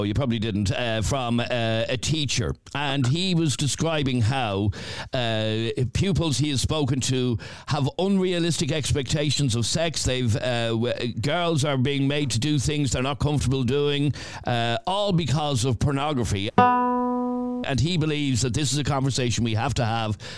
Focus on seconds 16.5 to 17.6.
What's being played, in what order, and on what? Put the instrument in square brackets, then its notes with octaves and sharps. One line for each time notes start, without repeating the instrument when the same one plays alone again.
[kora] B3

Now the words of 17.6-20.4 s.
And he believes that this is a conversation we have to have: